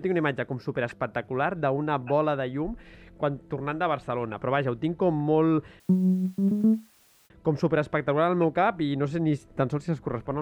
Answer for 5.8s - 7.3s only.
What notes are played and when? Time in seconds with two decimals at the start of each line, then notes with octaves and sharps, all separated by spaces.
5.89 F#3
6.38 G3
6.51 G#3
6.64 A3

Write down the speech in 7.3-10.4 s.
com super espectacular al meu cap i no sé ni tan sols si es correspon